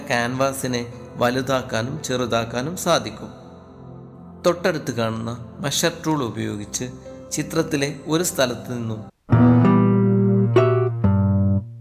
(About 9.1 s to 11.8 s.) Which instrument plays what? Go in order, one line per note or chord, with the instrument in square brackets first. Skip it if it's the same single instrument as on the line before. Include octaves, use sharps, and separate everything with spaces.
[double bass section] E2 E3 B3 [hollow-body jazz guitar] A#2
[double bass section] A#2 [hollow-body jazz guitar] G3
[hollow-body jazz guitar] F#4 G4 E5
G2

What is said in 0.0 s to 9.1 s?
ക്യാൻവാസിനെ വലുതാക്കാനും ചെറുതാക്കാനും സാധിക്കും. തൊട്ടടുത്ത് കാണുന്ന മെഷർ ടൂൾ ഉപയോഗിച്ച് ചിത്രത്തിലെ ഒരു സ്ഥലത്ത് നിന്നും